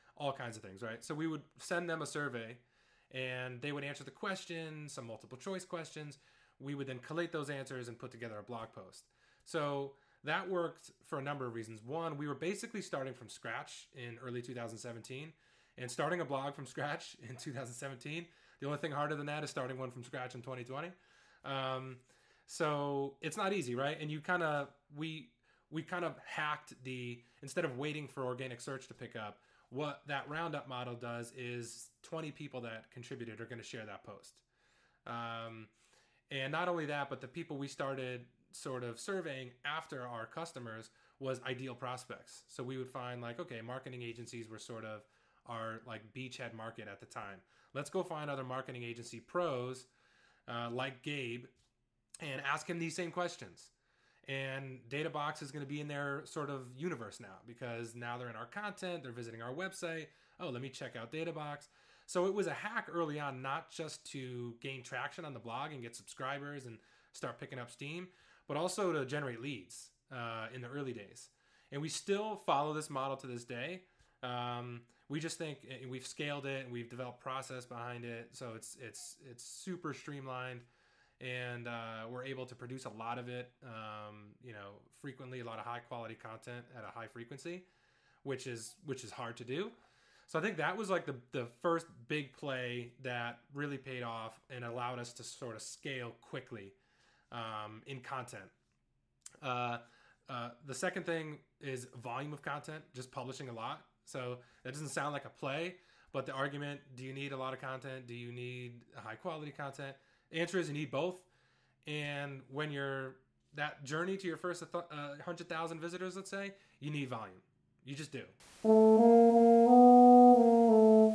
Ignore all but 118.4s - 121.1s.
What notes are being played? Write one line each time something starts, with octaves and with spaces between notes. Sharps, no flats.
A3
A#3
A#3
B3
A#3
A3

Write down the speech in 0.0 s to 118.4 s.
All kinds of things, right? So we would send them a survey and they would answer the questions, some multiple choice questions. We would then collate those answers and put together a blog post. So that worked for a number of reasons. One, we were basically starting from scratch in early 2017, and starting a blog from scratch in 2017. The only thing harder than that is starting one from scratch in 2020. Um, so it's not easy, right? And you kind of we we kind of hacked the instead of waiting for organic search to pick up what that roundup model does is 20 people that contributed are going to share that post um, and not only that but the people we started sort of surveying after our customers was ideal prospects so we would find like okay marketing agencies were sort of our like beachhead market at the time let's go find other marketing agency pros uh, like gabe and ask him these same questions and Databox is going to be in their sort of universe now because now they're in our content, they're visiting our website. Oh, let me check out Databox. So it was a hack early on, not just to gain traction on the blog and get subscribers and start picking up steam, but also to generate leads uh, in the early days. And we still follow this model to this day. Um, we just think we've scaled it and we've developed process behind it, so it's it's it's super streamlined and uh, we're able to produce a lot of it um, you know frequently a lot of high quality content at a high frequency which is which is hard to do so i think that was like the the first big play that really paid off and allowed us to sort of scale quickly um, in content uh, uh, the second thing is volume of content just publishing a lot so that doesn't sound like a play but the argument do you need a lot of content do you need high quality content the answer is you need both. And when you're that journey to your first uh, hundred thousand visitors, let's say, you need volume. You just do.